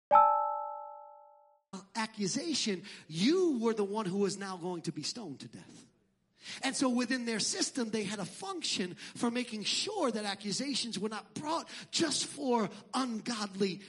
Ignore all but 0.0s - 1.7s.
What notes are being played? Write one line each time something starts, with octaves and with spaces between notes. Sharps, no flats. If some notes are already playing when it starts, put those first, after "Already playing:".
D5 G#5 A5 E6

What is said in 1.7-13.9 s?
accusation, you were the one who was now going to be stoned to death. And so within their system, they had a function for making sure that accusations were not brought just for ungodly